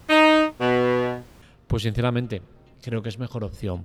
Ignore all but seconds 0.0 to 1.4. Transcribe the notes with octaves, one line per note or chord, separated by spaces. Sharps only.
D#4
B2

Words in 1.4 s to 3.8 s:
pues sinceramente creo que es mejor opción.